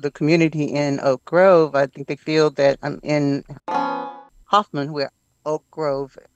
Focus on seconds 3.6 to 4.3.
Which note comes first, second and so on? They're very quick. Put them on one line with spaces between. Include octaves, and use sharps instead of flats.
F3 B3 C#4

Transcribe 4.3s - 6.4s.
Hoffman, where Oak Grove